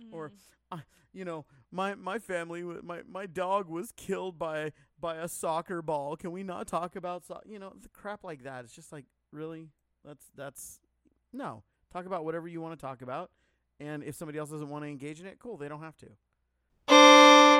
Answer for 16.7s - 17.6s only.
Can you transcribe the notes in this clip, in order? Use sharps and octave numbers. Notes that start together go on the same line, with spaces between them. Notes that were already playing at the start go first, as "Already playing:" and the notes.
D4 C5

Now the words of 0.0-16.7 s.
Or, uh, you know, my my family, my my dog was killed by by a soccer ball. Can we not talk about so- you know the crap like that? It's just like really that's that's no talk about whatever you want to talk about, and if somebody else doesn't want to engage in it, cool, they don't have to.